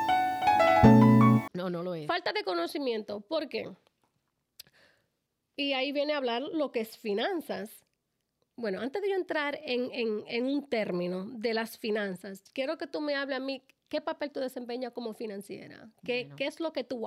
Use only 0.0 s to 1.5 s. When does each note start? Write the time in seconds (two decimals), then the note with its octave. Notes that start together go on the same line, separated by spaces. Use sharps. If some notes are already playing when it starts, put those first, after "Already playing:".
Already playing: A5
0.09 F#5
0.42 F#5
0.47 G#5
0.59 E5
0.67 F#5
0.76 G#5
0.83 B2 A3 C#4 A5
1.01 B5
1.21 C#6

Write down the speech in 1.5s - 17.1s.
No, no lo es. Falta de conocimiento. ¿Por qué? Y ahí viene a hablar lo que es finanzas. Bueno, antes de yo entrar en, en- en un término de las finanzas, quiero que tú me hables a mí qué papel tú desempeñas como financiera. ¿Qué, Bueno. qué es lo que tú